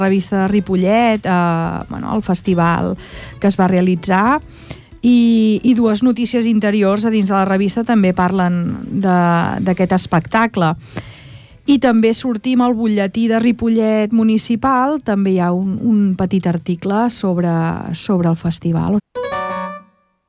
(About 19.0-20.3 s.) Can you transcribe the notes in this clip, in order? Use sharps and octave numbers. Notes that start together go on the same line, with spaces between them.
B4
C#5
F#3 D5
F#3